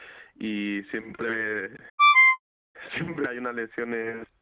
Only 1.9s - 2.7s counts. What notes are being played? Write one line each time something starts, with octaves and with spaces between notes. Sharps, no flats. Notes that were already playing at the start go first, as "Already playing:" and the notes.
D6
C6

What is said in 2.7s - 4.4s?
siempre hay unas lesiones,